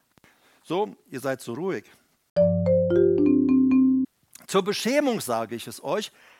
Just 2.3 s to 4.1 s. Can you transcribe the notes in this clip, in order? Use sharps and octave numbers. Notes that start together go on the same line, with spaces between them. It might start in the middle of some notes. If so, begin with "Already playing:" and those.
G2 F3 D5
C5
F4
G4
D4
C4
C4
C4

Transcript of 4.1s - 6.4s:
Zur Beschämung sage ich es euch,